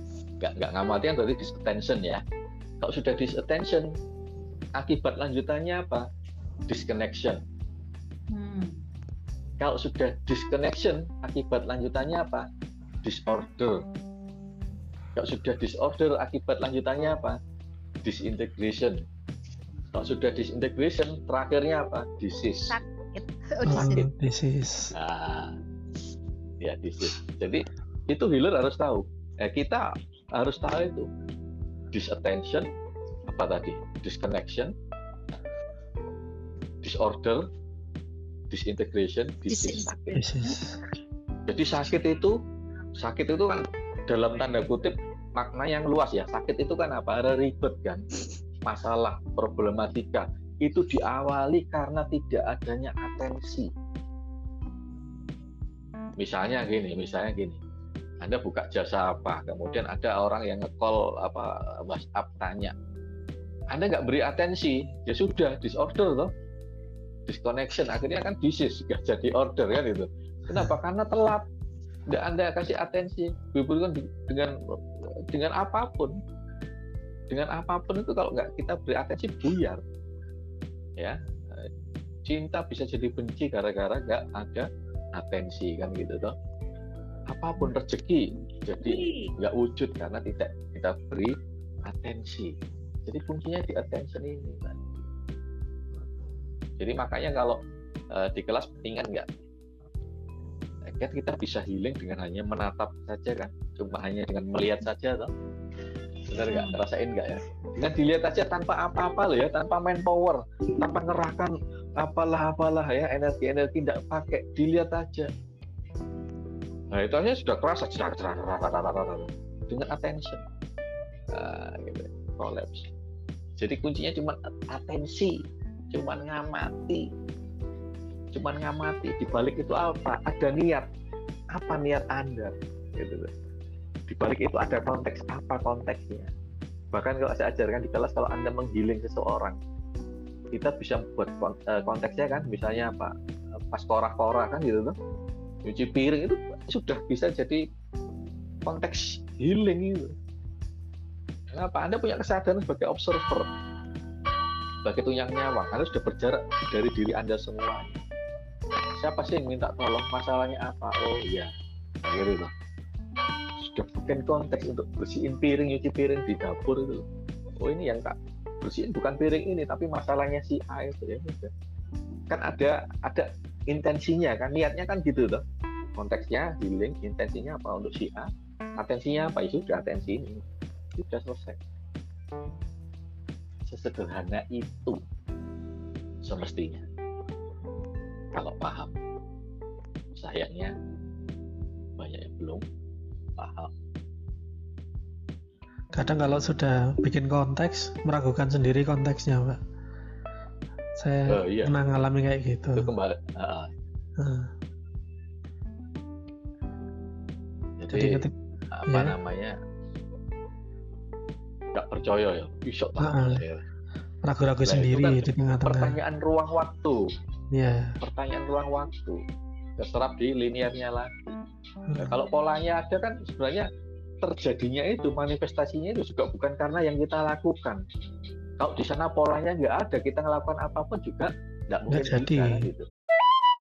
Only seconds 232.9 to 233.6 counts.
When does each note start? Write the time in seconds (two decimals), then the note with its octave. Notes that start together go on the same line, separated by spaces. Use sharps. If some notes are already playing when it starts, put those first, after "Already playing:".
233.09 E5
233.20 B5
233.31 C6
233.42 B5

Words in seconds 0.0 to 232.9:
Nggak nggak ngamati kan berarti disattention ya. Kalau sudah disattention akibat lanjutannya apa? Disconnection. Kalau sudah disconnection akibat lanjutannya apa disorder kalau sudah disorder, akibat lanjutannya apa? Disintegration. Kalau sudah disintegration, terakhirnya apa? Disease. Sakit. Oh, Sakit. Disease. Nah, ya disease. Jadi itu healer harus tahu. Eh, kita harus tahu itu. Disattention, apa tadi? Disconnection, disorder, disintegration, disease. Jadi sakit itu, sakit itu kan dalam tanda kutip makna yang luas ya. Sakit itu kan apa? Ada ribet kan? Masalah problematika. Itu diawali karena tidak adanya atensi. Misalnya gini misalnya gini. Anda buka jasa apa? Kemudian ada orang yang ngecall apa WhatsApp tanya. Anda nggak beri atensi ya sudah disorder loh disconnection. Akhirnya kan disease nggak jadi order kan itu. Kenapa? Karena telat. Tidak anda kasih atensi. Hubungan dengan dengan apa pun dengan apa pun itu kalau nggak kita beri atensi buyar. Ya. Cinta bisa jadi benci gara-gara nggak ada atensi kan gitu toh. Apa pun rezeki jadi nggak wujud karena tidak kita beri atensi. Jadi kuncinya di attention ini kan jadi makanya kalau uh, di kelas ingat nggak? Kan kita bisa healing dengan hanya menatap saja kan? Cuma hanya dengan melihat saja toh. Benar nggak? Ngerasain nggak ya? Dengan dilihat aja tanpa apa-apa loh ya tanpa main power tanpa ngerahkan apalah apalah ya energi energi tidak pakai dilihat aja. Nah itu aja sudah kerasa dengan attention. Nah, gitu. Collapse jadi kuncinya cuma atensi cuma ngamati. Cuman ngamati di balik itu apa? Ada niat. Apa niat anda? Gitu. Di balik itu ada konteks apa konteksnya? Bahkan kalau saya ajarkan di kelas kalau anda menggiling seseorang kita bisa buat eh, konteksnya kan? Misalnya apa? Pas kora-kora kan gitu tuh. Nyuci piring itu sudah bisa jadi konteks healing itu. Kenapa? Anda punya kesadaran sebagai observer sebagai tunyang nyawang anda sudah berjarak dari diri anda semua. Siapa sih yang minta tolong? Masalahnya apa? Oh iya. Itu. Sudah bukan konteks untuk bersihin piring nyuci piring di dapur itu. Oh ini yang tak bersihin bukan piring ini tapi masalahnya si A itu ya. Kan ada ada intensinya kan? Niatnya kan gitu tuh konteksnya healing intensinya apa untuk si A? Atensinya apa? Ya sudah atensi ini. Sudah selesai sesederhana itu semestinya kalau paham sayangnya banyak yang belum paham kadang kalau sudah bikin konteks meragukan sendiri konteksnya pak saya oh, iya. pernah ngalami kayak gitu itu kembali uh, uh. jadi, jadi ketika, apa ya. namanya nggak percaya ya. Bisa uh, ragu-ragu nah, sendiri kan di tengah-tengah pertanyaan ruang waktu. Ya pertanyaan ruang waktu. Terserap di linearnya lagi nah, kalau polanya ada kan sebenarnya terjadinya itu manifestasinya itu juga bukan karena yang kita lakukan. Kalau di sana polanya nggak ada kita ngelakukan apa pun juga nggak mungkin nggak jadi. bisa, gitu.